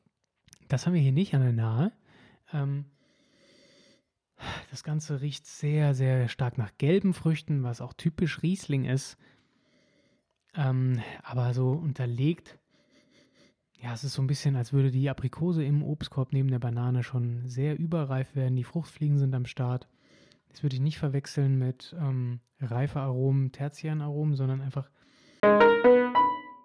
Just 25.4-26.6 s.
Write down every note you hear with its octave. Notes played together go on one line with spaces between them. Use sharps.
G#3
A#4
B3
B5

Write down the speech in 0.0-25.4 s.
Das haben wir hier nicht an der Nahe. Ähm, das Ganze riecht sehr, sehr stark nach gelben Früchten, was auch typisch Riesling ist. Ähm, aber so unterlegt, ja, es ist so ein bisschen, als würde die Aprikose im Obstkorb neben der Banane schon sehr überreif werden. Die Fruchtfliegen sind am Start. Das würde ich nicht verwechseln mit ähm, reife Aromen, Tertianaromen, sondern einfach,